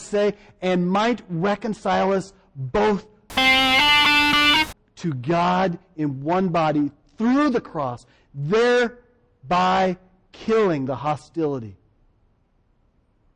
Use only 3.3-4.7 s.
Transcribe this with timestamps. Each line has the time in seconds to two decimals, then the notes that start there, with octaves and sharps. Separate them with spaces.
3.38 C4
3.79 D4
4.06 D4
4.33 D4
4.54 D#4